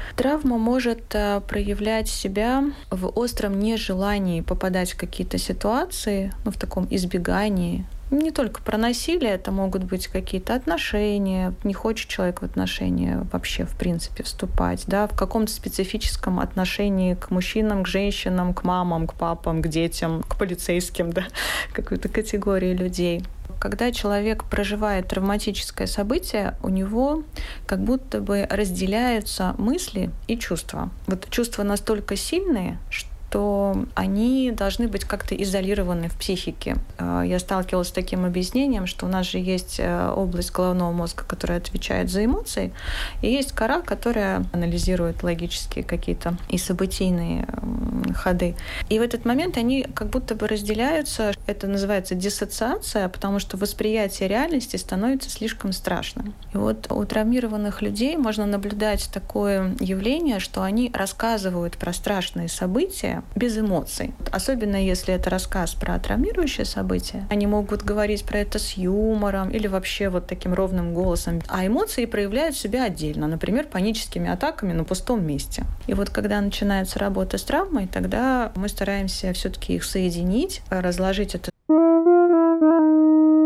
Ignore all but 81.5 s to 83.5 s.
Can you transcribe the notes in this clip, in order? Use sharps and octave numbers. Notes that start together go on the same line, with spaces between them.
D#4
E4
F4
F4
E4
D#4
E4
D#4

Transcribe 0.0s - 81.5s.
Травма может э, проявлять себя в остром нежелании попадать в какие-то ситуации, ну, в таком избегании, не только про насилие, это могут быть какие-то отношения, не хочет человек в отношения вообще, в принципе, вступать, да, в каком-то специфическом отношении к мужчинам, к женщинам, к мамам, к папам, к детям, к полицейским, да, какой-то категории людей. Когда человек проживает травматическое событие, у него как будто бы разделяются мысли и чувства. Вот чувства настолько сильные, что то они должны быть как-то изолированы в психике. А, я сталкивалась с таким объяснением, что у нас же есть э, область головного мозга, которая отвечает за эмоции, и есть кора, которая анализирует логические какие-то и событийные ходы. И в этот момент они как будто бы разделяются. Это называется диссоциация, потому что восприятие реальности становится слишком страшным. И вот у травмированных людей можно наблюдать такое явление, что они рассказывают про страшные события, без эмоций. Особенно если это рассказ про травмирующее событие. Они могут говорить про это с юмором или вообще вот таким ровным голосом. А эмоции проявляют себя отдельно, например, паническими атаками на пустом месте. И вот когда начинается работа с травмой, тогда мы стараемся все-таки их соединить, разложить это